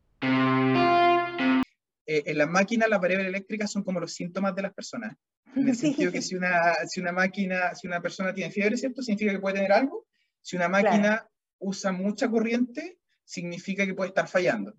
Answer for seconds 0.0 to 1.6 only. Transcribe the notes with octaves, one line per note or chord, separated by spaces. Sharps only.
C3
F4
C3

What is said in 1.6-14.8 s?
Eh, en las máquinas las variables eléctricas son como los síntomas de las personas, en el sentido que si una, si una máquina, si una persona tiene fiebre, ¿cierto? Significa que puede tener algo. Si una máquina usa mucha corriente, significa que puede estar fallando.